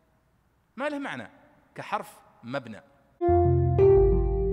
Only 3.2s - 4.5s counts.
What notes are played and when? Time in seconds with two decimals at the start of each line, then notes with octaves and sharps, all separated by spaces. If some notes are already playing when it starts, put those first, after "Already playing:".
Already playing: F4
3.28 F2
3.45 C3
3.62 C2
3.78 G#2 G4
3.95 G#1
4.12 F3